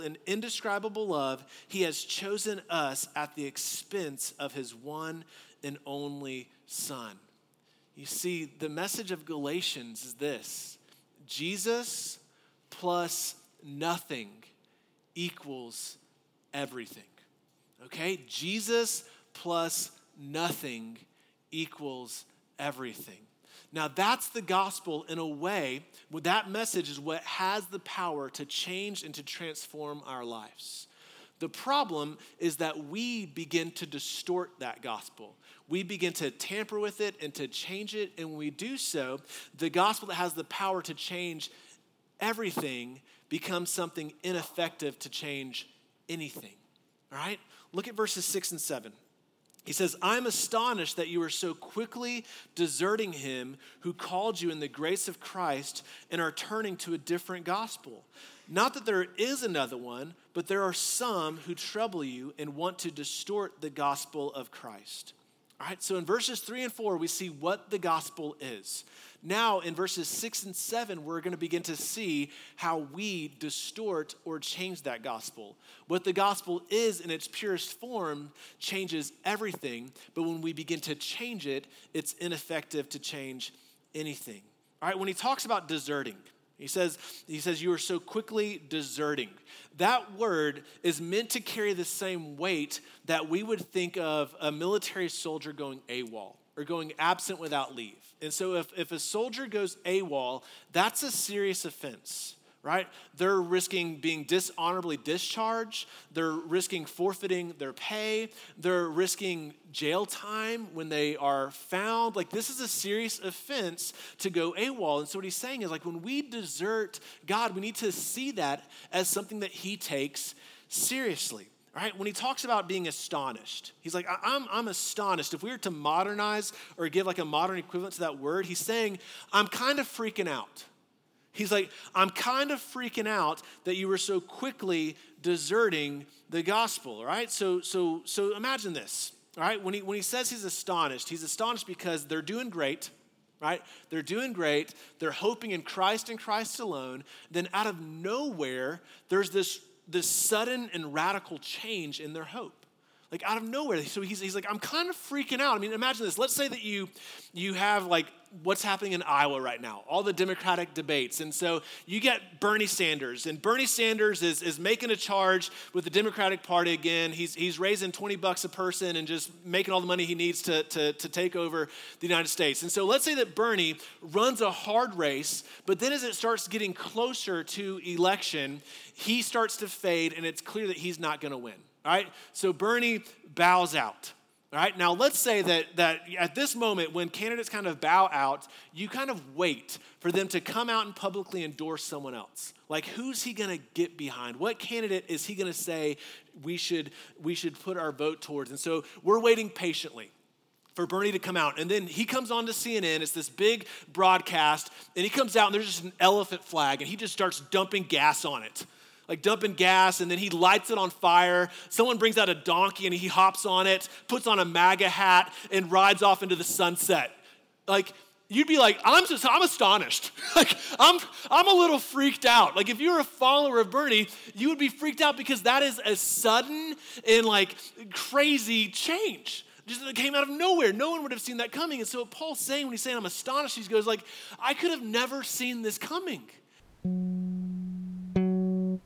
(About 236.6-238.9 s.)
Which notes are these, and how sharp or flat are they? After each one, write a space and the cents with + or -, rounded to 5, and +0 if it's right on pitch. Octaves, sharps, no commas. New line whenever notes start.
F#3 -20
F#3 +10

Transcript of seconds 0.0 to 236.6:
and indescribable love, he has chosen us at the expense of his one and only Son. You see, the message of Galatians is this Jesus plus nothing equals everything. Okay? Jesus plus nothing equals everything. Now, that's the gospel in a way, that message is what has the power to change and to transform our lives. The problem is that we begin to distort that gospel. We begin to tamper with it and to change it. And when we do so, the gospel that has the power to change everything becomes something ineffective to change anything. All right? Look at verses six and seven. He says, I'm astonished that you are so quickly deserting him who called you in the grace of Christ and are turning to a different gospel. Not that there is another one, but there are some who trouble you and want to distort the gospel of Christ. All right, so in verses three and four, we see what the gospel is. Now, in verses six and seven, we're going to begin to see how we distort or change that gospel. What the gospel is in its purest form changes everything, but when we begin to change it, it's ineffective to change anything. All right, when he talks about deserting, he says, he says, You are so quickly deserting. That word is meant to carry the same weight that we would think of a military soldier going AWOL or going absent without leave. And so if, if a soldier goes AWOL, that's a serious offense right? They're risking being dishonorably discharged. They're risking forfeiting their pay. They're risking jail time when they are found. Like, this is a serious offense to go AWOL. And so, what he's saying is, like, when we desert God, we need to see that as something that he takes seriously. Right? When he talks about being astonished, he's like, I'm, I'm astonished. If we were to modernize or give like a modern equivalent to that word, he's saying, I'm kind of freaking out. He's like, I'm kind of freaking out that you were so quickly deserting the gospel, right? So, so, so imagine this, all right? When he, when he says he's astonished, he's astonished because they're doing great, right? They're doing great. They're hoping in Christ and Christ alone. Then out of nowhere, there's this, this sudden and radical change in their hope like out of nowhere. So he's, he's like, I'm kind of freaking out. I mean, imagine this. Let's say that you you have like what's happening in Iowa right now, all the Democratic debates. And so you get Bernie Sanders, and Bernie Sanders is, is making a charge with the Democratic Party again. He's, he's raising 20 bucks a person and just making all the money he needs to, to, to take over the United States. And so let's say that Bernie runs a hard race, but then as it starts getting closer to election, he starts to fade, and it's clear that he's not going to win. Right, so Bernie bows out. All right, now let's say that, that at this moment, when candidates kind of bow out, you kind of wait for them to come out and publicly endorse someone else. Like, who's he gonna get behind? What candidate is he gonna say we should, we should put our vote towards? And so we're waiting patiently for Bernie to come out. And then he comes on to CNN. It's this big broadcast. And he comes out, and there's just an elephant flag, and he just starts dumping gas on it like dumping gas, and then he lights it on fire. Someone brings out a donkey and he hops on it, puts on a MAGA hat, and rides off into the sunset. Like, you'd be like, I'm just, I'm astonished. like, I'm, I'm a little freaked out. Like, if you're a follower of Bernie, you would be freaked out because that is a sudden and like crazy change. Just it came out of nowhere. No one would have seen that coming. And so Paul's saying when he's saying I'm astonished, he goes like, I could have never seen this coming.